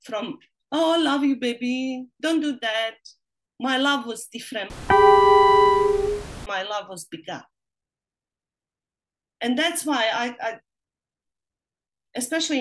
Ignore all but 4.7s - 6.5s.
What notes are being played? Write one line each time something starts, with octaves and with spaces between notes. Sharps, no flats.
G4 G#4 G5 B5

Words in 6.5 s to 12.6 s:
My love was bigger. And that's why i, I especially